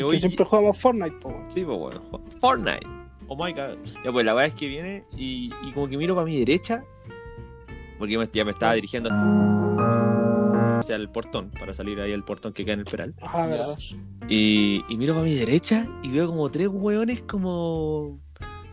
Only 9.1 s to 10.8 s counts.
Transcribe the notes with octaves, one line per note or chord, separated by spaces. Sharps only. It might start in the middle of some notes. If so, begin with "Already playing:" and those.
Already playing: G#2 F6
F3 G#3
G#2
F3 G#3
A#2 D#6
G#3
A#2
G#3
A#2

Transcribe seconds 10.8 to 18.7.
hacia el portón, para salir ahí al portón que queda en el peral. Ah, verdad. Y, y miro para mi derecha y veo como tres hueones como.